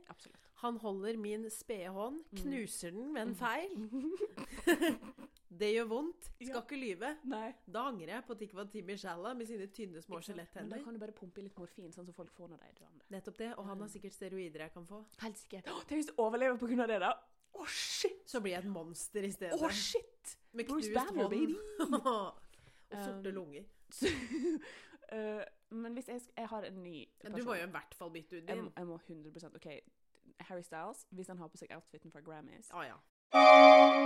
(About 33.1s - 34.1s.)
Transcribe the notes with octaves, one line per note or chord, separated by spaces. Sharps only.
C#4 D#5 F#5 C6 D6